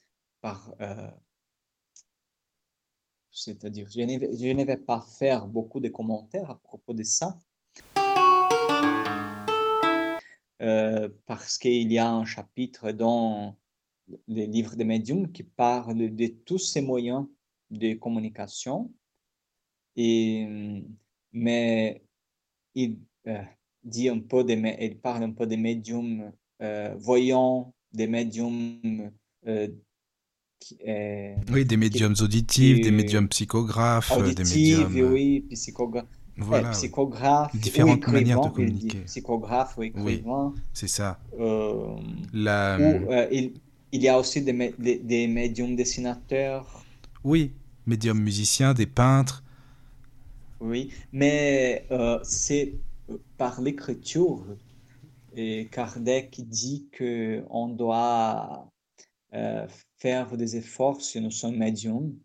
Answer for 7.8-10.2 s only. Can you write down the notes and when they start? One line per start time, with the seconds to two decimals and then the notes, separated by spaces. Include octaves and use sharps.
7.96 G4
8.16 F#4
8.50 A#4
8.69 D4
8.83 A2
9.05 G#2
9.48 A4
9.83 E4